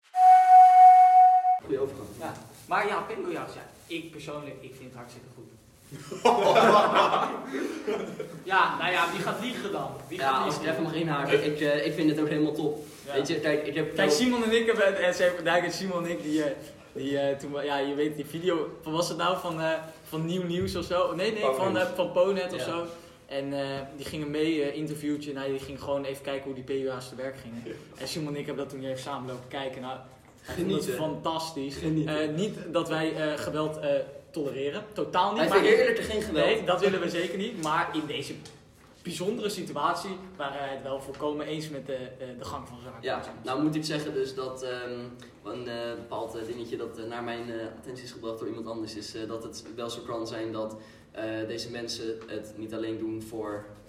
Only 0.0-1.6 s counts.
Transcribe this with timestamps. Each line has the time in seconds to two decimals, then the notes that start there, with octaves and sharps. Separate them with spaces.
0.15 F#5